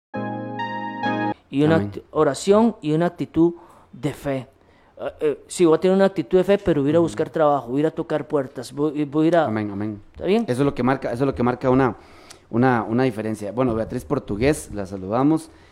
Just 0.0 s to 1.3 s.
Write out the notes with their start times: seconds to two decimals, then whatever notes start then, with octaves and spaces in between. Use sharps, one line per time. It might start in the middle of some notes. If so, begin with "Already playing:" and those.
0.14 A#2 G#3 C4 D#4 G#5
0.59 A#5
1.03 A#2 G#3 C4 D#4 G#5